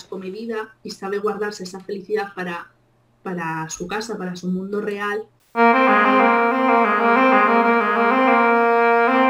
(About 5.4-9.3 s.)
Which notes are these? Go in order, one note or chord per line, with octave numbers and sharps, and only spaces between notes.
A#3
C4
G#3
C4
A#3
C4
A#3
G#3
A#3
C4
G#3
A#3
A#3
G#3
A#3
C4
A#3
C4